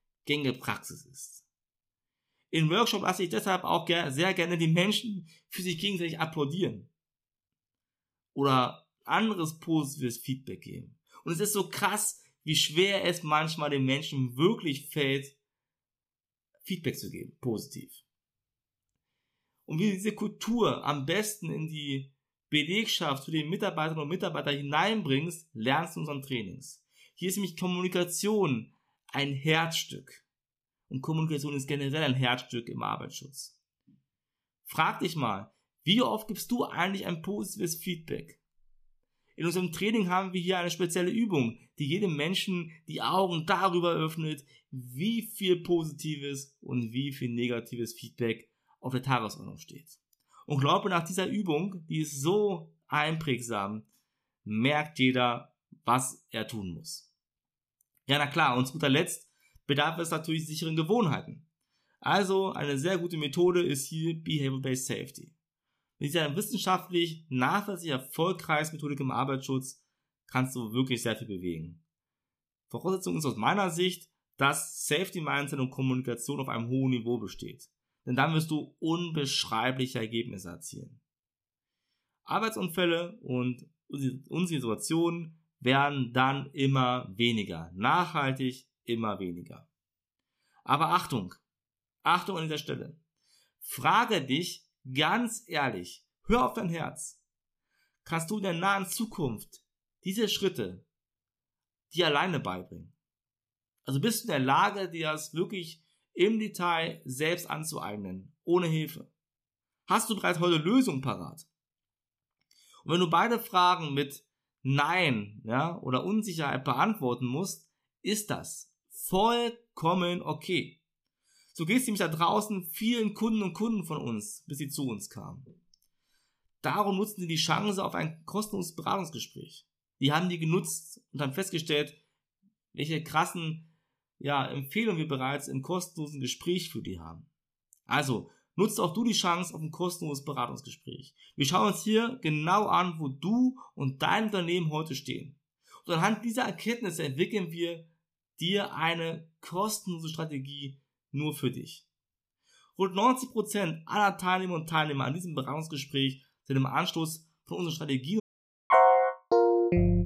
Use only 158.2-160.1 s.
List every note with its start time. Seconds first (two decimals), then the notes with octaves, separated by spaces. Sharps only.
158.70 C5 E5 F#5 A#5 C6 C#6
159.32 F4 A#4
159.72 G1 F3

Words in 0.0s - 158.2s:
gängige Praxis ist. In Workshop lasse ich deshalb auch sehr gerne die Menschen für sich gegenseitig applaudieren. Oder anderes positives Feedback geben. Und es ist so krass, wie schwer es manchmal den Menschen wirklich fällt, Feedback zu geben, positiv und wie diese Kultur am besten in die Belegschaft zu den Mitarbeiterinnen und Mitarbeitern hineinbringst, lernst du in unseren Trainings. Hier ist nämlich Kommunikation ein Herzstück. Und Kommunikation ist generell ein Herzstück im Arbeitsschutz. Frag dich mal, wie oft gibst du eigentlich ein positives Feedback? In unserem Training haben wir hier eine spezielle Übung, die jedem Menschen die Augen darüber öffnet, wie viel positives und wie viel negatives Feedback auf der Tagesordnung steht. Und glaube, nach dieser Übung, die ist so einprägsam, merkt jeder, was er tun muss. Ja, na klar, und zu guter Letzt bedarf es natürlich sicheren Gewohnheiten. Also eine sehr gute Methode ist hier Behavior-Based Safety. Mit dieser wissenschaftlich nachweislich erfolgreichen Methodik im Arbeitsschutz kannst du wirklich sehr viel bewegen. Voraussetzung ist aus meiner Sicht, dass Safety Mindset und Kommunikation auf einem hohen Niveau besteht. Denn dann wirst du unbeschreibliche Ergebnisse erzielen. Arbeitsunfälle und unsere Situationen werden dann immer weniger. Nachhaltig immer weniger. Aber Achtung! Achtung an dieser Stelle. Frage dich, Ganz ehrlich, hör auf dein Herz. Kannst du in der nahen Zukunft diese Schritte dir alleine beibringen? Also bist du in der Lage, dir das wirklich im Detail selbst anzueignen, ohne Hilfe? Hast du bereits heute Lösungen parat? Und wenn du beide Fragen mit Nein ja, oder Unsicherheit beantworten musst, ist das vollkommen okay. So geht es nämlich da draußen vielen Kunden und Kunden von uns, bis sie zu uns kamen. Darum nutzten sie die Chance auf ein kostenloses Beratungsgespräch. Die haben die genutzt und haben festgestellt, welche krassen ja, Empfehlungen wir bereits im kostenlosen Gespräch für die haben. Also, nutzt auch du die Chance auf ein kostenloses Beratungsgespräch. Wir schauen uns hier genau an, wo du und dein Unternehmen heute stehen. Und anhand dieser Erkenntnisse entwickeln wir dir eine kostenlose Strategie nur für dich. Rund 90% aller Teilnehmer und Teilnehmer an diesem Beratungsgespräch sind im Anschluss von unseren Strategien